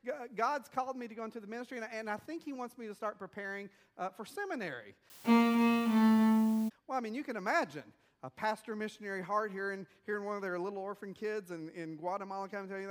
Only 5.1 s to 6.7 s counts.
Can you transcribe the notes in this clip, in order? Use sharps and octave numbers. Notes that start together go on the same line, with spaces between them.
A#3
A#3
A3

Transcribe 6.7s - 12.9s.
Well, I mean, you can imagine a pastor missionary heart here in, here in one of their little orphan kids in, in Guatemala coming to tell you.